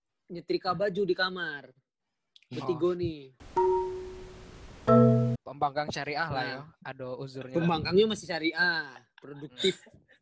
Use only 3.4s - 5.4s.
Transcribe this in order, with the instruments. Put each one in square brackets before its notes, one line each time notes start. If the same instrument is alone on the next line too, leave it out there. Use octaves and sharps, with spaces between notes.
[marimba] F#4 A#5
B2 A#3 A4 B4 E5 E6